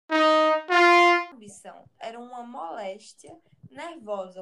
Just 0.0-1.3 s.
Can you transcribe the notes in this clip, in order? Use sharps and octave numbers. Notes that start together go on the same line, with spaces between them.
D#4
F4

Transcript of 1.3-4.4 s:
ambição, era uma moléstia nervosa,